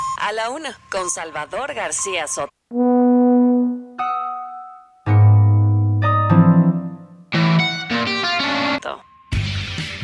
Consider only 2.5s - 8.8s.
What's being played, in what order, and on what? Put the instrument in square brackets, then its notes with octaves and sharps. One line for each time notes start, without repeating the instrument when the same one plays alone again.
[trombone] B3
[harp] F#5 D#6 E6 F#6
G#2 A#3 B3 C#7
D5 D#5 A#5 D#6
E3 F3 A3 C4 D4 E4
[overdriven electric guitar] A2 E3
F#5
A#2
G4
F4
C#4 D4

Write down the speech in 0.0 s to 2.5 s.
A la Una, con Salvador García Soto.